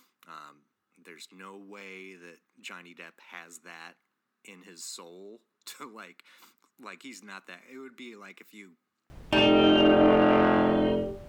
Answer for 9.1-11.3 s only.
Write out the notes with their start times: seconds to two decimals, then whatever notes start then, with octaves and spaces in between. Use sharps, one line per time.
9.33 F1 G3 D#4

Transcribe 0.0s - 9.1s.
Um, there's no way that Johnny Depp has that in his soul to like, like he's not that. It would be like if you